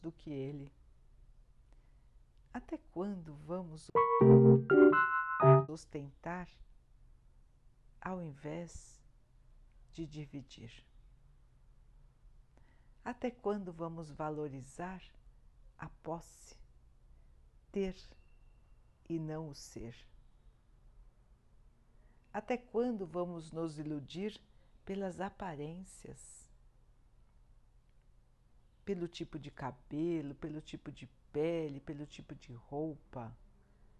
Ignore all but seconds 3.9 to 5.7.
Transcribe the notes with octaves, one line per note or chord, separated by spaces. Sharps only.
A#4 B5 C#6
C3 A3 G4 A#4
D4 F#4 G4 F6
C6 E6 F#6
C#3 G4 E5 G#5 A#5 D#6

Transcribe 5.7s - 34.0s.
ostentar ao invés de dividir? Até quando vamos valorizar a posse, ter e não o ser? Até quando vamos nos iludir pelas aparências? Pelo tipo de cabelo, pelo tipo de pele, pelo tipo de roupa?